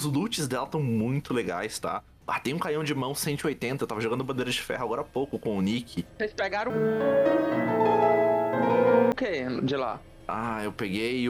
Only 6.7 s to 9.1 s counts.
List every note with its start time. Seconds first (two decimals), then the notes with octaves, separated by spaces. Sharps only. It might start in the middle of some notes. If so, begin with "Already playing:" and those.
Already playing: G2 D#3 A3 A4
7.00 C#4 C#5
7.25 D#4 D#5
7.51 A#2 F3 E4 E5
7.68 A4 A5
7.80 A5
7.85 G#4 G#5
8.02 E4 E5
8.53 A#2 F3 C4 C5
8.63 A#4
8.70 B3 B4
8.87 A#3 A#4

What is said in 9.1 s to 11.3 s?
o que de lá? Ah, eu peguei